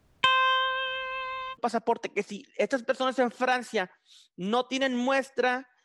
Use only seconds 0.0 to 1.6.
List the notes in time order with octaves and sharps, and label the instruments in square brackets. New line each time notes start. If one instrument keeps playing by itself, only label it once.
[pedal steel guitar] C5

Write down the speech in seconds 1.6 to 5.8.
pasaporte que si estas personas en Francia no tienen muestra